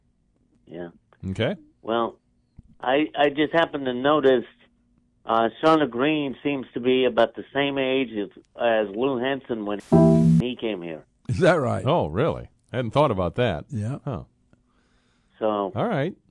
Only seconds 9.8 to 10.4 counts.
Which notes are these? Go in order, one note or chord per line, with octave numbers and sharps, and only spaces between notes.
E2 E3 A#3 E4 G4
E3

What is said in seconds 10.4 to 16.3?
he came here. Is that right? Oh, really? I hadn't thought about that. Yeah. Huh. So. All right.